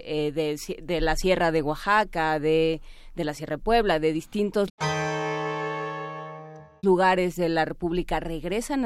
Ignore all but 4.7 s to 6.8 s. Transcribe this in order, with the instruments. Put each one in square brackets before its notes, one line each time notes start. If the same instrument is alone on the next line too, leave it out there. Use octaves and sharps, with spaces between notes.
[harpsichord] D#3 G5 B5 [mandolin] D#4 C5 [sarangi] A4 [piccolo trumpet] C#5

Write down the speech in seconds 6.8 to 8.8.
lugares de la República, ¿regresan